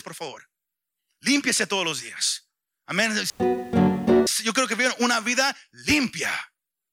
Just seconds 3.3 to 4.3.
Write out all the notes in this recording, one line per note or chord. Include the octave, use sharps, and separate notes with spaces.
B3 F#4 B4
D3 F#3 A#3
A#3 D4 F#4 C#5 E5